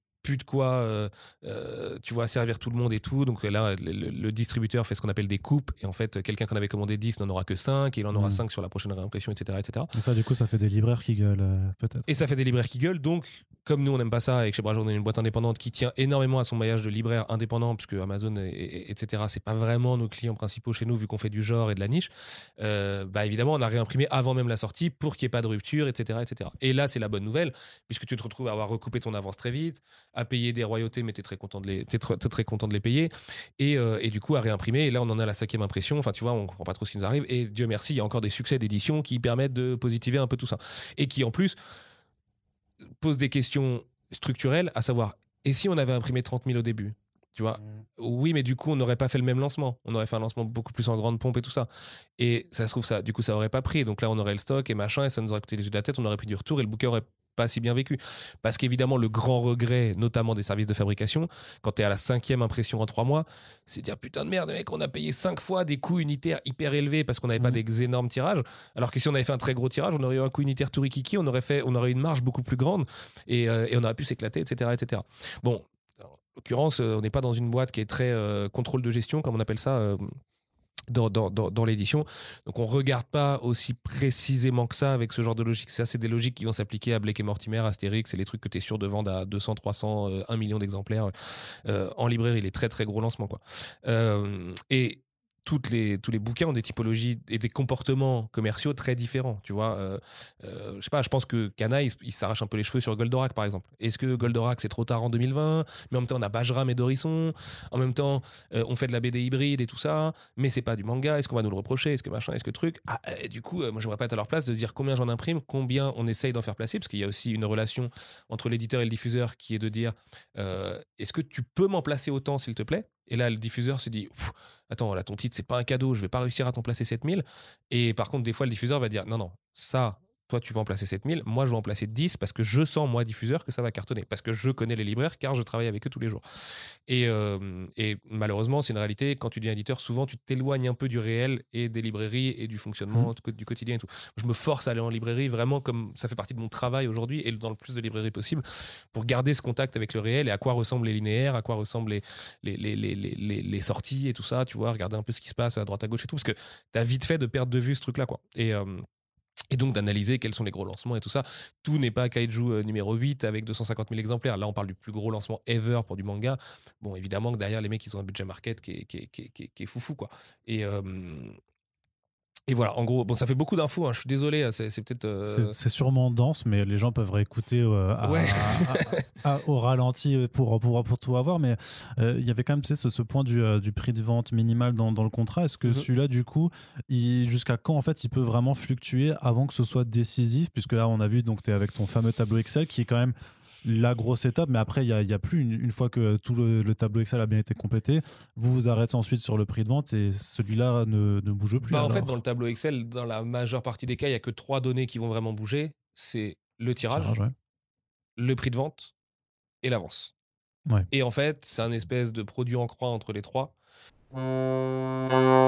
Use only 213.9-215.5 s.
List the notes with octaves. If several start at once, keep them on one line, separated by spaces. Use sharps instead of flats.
C3
C3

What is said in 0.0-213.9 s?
plus de quoi, euh, euh, tu vois, servir tout le monde et tout. Donc là, le, distributeur fait ce qu'on appelle des coupes, et en fait, quelqu'un qui en avait commandé 10 n'en aura que 5, et il en aura Mm. 5 sur la prochaine réimpression, etc., etc. Et ça, du coup, ça fait des libraires qui gueulent, euh, peut-être. Et ça fait des libraires qui gueulent. Donc, comme nous, on n'aime pas ça, et que chez Brajor, on est une boîte indépendante qui tient énormément à son maillage de libraires indépendants, puisque Amazon, et, et- etc., c'est pas vraiment nos clients principaux chez nous, vu qu'on fait du genre et de la niche, bah évidemment, on a réimprimé avant même la sortie pour qu'il n'y ait pas de rupture, etc., etc. Et là, c'est la bonne nouvelle, puisque tu te retrouves à avoir recoupé ton avance très vite, à payer des royautés, mais tu es très content de les, t'es tr- t'es très content de les payer, et, euh, et du coup, à réimprimer. Et là, on en a la cinquième impression. Enfin, tu vois, on comprend pas trop ce qui nous arrive. Et Dieu merci, il y a encore des succès d'édition qui permettent de positiver un peu tout ça. Et qui, en plus, pose des questions structurelles, à savoir, et si on avait imprimé 30 000 au début? Tu vois, oui, mais du coup, on n'aurait pas fait le même lancement. On aurait fait un lancement beaucoup plus en grande pompe et tout ça. Et ça se trouve, ça, du coup, ça aurait pas pris. Donc là, on aurait le stock et machin, et ça nous aurait coûté les yeux de la tête, on aurait pris du retour et le bouquin aurait pas si bien vécu. Parce qu'évidemment, le grand regret, notamment des services de fabrication, quand tu es à la cinquième impression en trois mois, c'est de dire putain de merde, mec, on a payé cinq fois des coûts unitaires hyper élevés parce qu'on n'avait pas Mhm. des énormes tirages. Alors que si on avait fait un très gros tirage, on aurait eu un coût unitaire tout rikiki, on aurait, fait, on aurait eu une marge beaucoup plus grande et, euh, et on aurait pu s'éclater, etc., etc. Bon, en l'occurrence, euh, on n'est pas dans une boîte qui est très euh, contrôle de gestion, comme on appelle ça. euh, dans, dans, dans, l'édition. Donc on regarde pas aussi précisément que ça avec ce genre de logique. Ça, c'est des logiques qui vont s'appliquer à Blake et Mortimer, Astérix, c'est les trucs que tu es sûr de vendre à 200, 300, euh, 1 million d'exemplaires euh, en librairie, les très très gros lancements. Quoi. Euh, et les, tous les bouquins ont des typologies et des comportements commerciaux très différents. Tu vois, euh, euh, je sais pas, je pense que Kana, il, s'arrache un peu les cheveux sur Goldorak, par exemple. Est-ce que Goldorak, c'est trop tard en 2020 Mais en même temps, on a Bajram et Dorisson. En même temps, euh, on fait de la BD hybride et tout ça. Mais c'est pas du manga. Est-ce qu'on va nous le reprocher? Est-ce que machin? Est-ce que truc? Ah, Du coup, moi, j'aimerais pas être à leur place de dire combien j'en imprime, combien on essaye d'en faire placer, parce qu'il y a aussi une relation entre l'éditeur et le diffuseur qui est de dire est-ce que tu peux m'en placer autant, s'il te plaît? Et là, le diffuseur se dit Attends, là, ton titre, c'est pas un cadeau, je vais pas réussir à t'en placer 7000. Et par contre, des fois, le diffuseur va dire Non, non, ça, toi tu vas en placer 7000, moi je vais en placer 10 parce que je sens, moi diffuseur, que ça va cartonner. Parce que je connais les libraires car je travaille avec eux tous les jours. Et, euh, et malheureusement, c'est une réalité, quand tu deviens éditeur, souvent tu t'éloignes un peu du réel et des librairies et du fonctionnement Mhm. du quotidien et tout. Je me force à aller en librairie vraiment comme ça fait partie de mon travail aujourd'hui et dans le plus de librairies possible pour garder ce contact avec le réel et à quoi ressemblent les linéaires, à quoi ressemblent les, les, les, les- les sorties et tout ça, tu vois, regarder un peu ce qui se passe à droite à gauche et tout, parce que t'as vite fait de perdre de vue ce truc-là, quoi. Et, euh, et donc d'analyser quels sont les gros lancements et tout ça. Tout n'est pas Kaiju euh, numéro 8 avec 250 000 exemplaires. Là, on parle du plus gros lancement ever pour du manga. Bon, évidemment que derrière, les mecs, ils ont un budget market qui est, foufou, quoi. Et, euh, et voilà, en gros, bon, ça fait beaucoup d'infos, hein, je suis désolé, c'est c'est peut-être... euh, C'est- sûrement dense, mais les gens peuvent réécouter euh, à- Ouais. à- à- au ralenti pour, pour, pour tout avoir. Mais euh, il y avait quand même tu sais, ce, ce point du, euh, du prix de vente minimal dans, dans le contrat. Est-ce que Mhm. celui-là, du coup, jusqu'à quand en fait il peut vraiment fluctuer avant que ce soit décisif? Puisque là, on a vu, donc tu es avec ton fameux tableau Excel qui est quand même la grosse étape, mais après, il n'y a, y a plus, une, une fois que tout le, le tableau Excel a bien été complété, vous vous arrêtez ensuite sur le prix de vente et celui-là ne, ne bouge plus. Bah, en fait, dans le tableau Excel, dans la majeure partie des cas, il n'y a que trois données qui vont vraiment bouger. C'est le tirage, Tirage, ouais. le prix de vente et l'avance. Ouais. Et en fait, c'est un espèce de produit en croix entre les trois